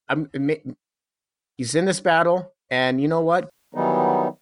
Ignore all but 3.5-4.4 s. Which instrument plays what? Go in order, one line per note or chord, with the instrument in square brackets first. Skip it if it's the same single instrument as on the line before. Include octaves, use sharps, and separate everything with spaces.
[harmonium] D#3 E3 F#3 G3 B3 D#4